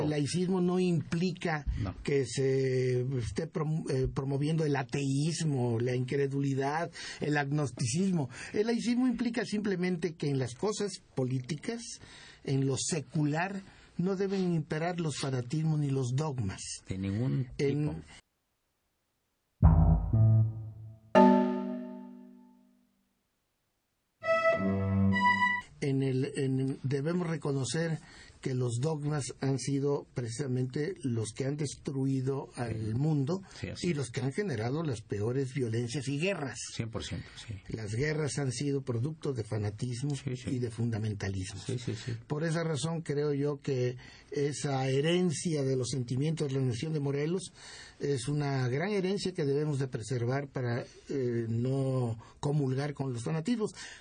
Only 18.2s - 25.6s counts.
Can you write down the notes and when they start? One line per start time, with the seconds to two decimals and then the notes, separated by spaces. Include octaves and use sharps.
19.62 G#1 E2 D#3
20.13 A2
21.15 G3 B3 F#4 D5 A5
24.25 E5
24.59 G2
25.15 B5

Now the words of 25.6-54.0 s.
en el, en- debemos reconocer que los dogmas han sido precisamente los que han destruido al mundo Sí, y los que han generado las peores violencias y guerras. 100%, sí. Las guerras han sido producto de fanatismo Sí, y de fundamentalismo. Sí, sí, sí. Por esa razón creo yo que esa herencia de los sentimientos de la nación de Morelos es una gran herencia que debemos de preservar para eh, no comulgar con los fanatismos,